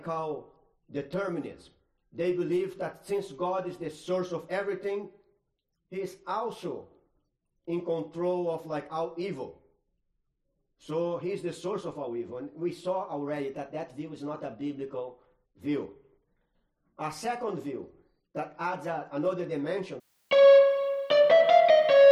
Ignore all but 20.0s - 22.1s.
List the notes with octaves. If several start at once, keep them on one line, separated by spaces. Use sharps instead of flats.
C#5
D5
E5
F5
D#5
C#5